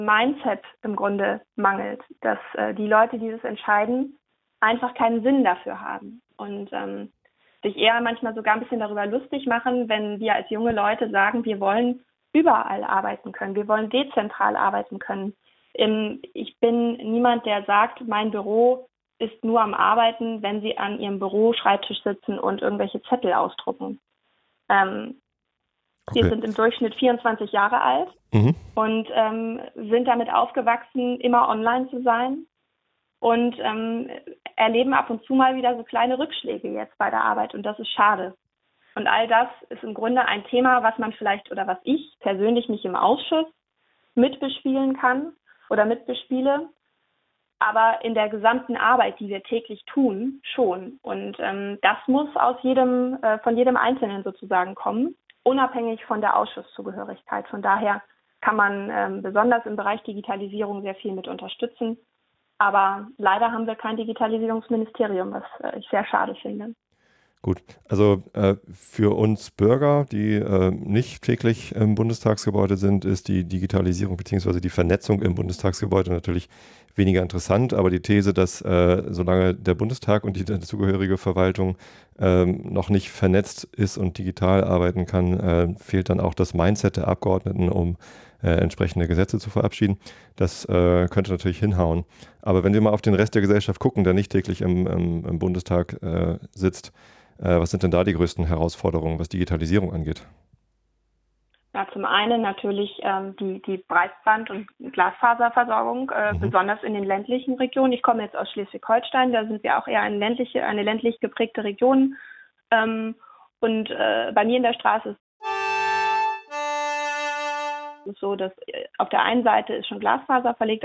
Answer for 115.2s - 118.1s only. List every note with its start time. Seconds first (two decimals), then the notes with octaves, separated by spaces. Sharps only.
115.43 G4 A4 A5
116.50 D4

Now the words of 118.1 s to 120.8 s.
es so, dass äh, auf der einen Seite ist schon Glasfaser verlegt,